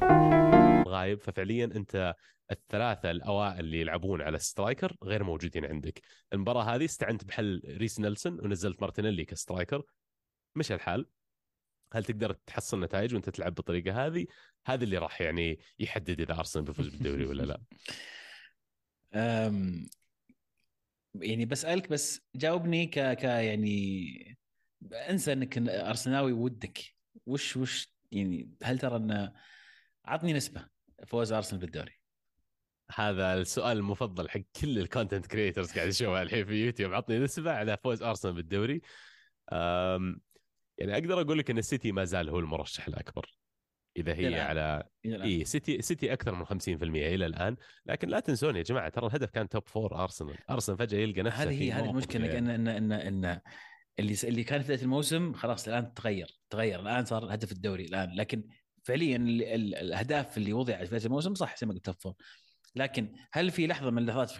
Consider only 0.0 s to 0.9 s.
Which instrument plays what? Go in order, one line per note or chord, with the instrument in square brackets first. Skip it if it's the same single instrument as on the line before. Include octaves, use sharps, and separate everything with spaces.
[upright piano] F#4
[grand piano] D#3 [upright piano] F4
[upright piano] E4
[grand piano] F#3 A#3 D4 [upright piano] F4